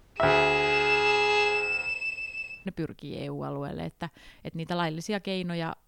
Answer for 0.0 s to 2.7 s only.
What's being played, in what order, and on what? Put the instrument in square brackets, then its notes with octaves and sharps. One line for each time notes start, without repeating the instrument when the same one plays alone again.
[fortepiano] D2 E5 [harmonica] G#4 [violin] E7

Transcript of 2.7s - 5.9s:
ne pyrkii EU-alueelle, että, että niitä laillisia keinoja